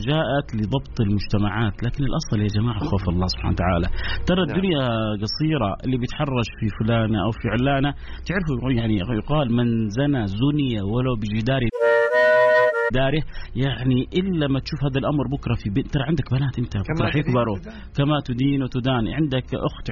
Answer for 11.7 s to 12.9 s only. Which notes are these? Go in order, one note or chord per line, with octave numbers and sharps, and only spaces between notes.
B4
A#4 D5
B4 D#5
A#4 D5